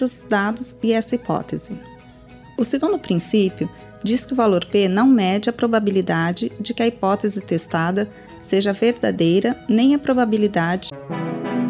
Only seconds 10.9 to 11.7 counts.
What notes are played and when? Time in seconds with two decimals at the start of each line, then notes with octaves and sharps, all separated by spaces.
10.91 C#3
11.09 E3 G3 B3 E4
11.27 C#3
11.44 E3 G3 B3 E4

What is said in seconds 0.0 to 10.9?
os dados e essa hipótese. O segundo princípio diz que o valor P não mede a probabilidade de que a hipótese testada seja verdadeira nem a probabilidade